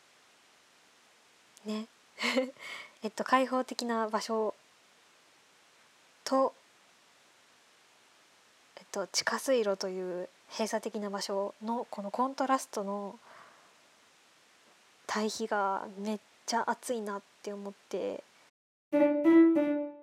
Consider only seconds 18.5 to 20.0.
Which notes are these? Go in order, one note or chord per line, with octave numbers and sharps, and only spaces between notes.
D4
E4
D4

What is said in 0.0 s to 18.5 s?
ねえっと開放的な場所とえっと地下水路という閉鎖的な場所のこのコントラストの対比がめっちゃ熱いなって思って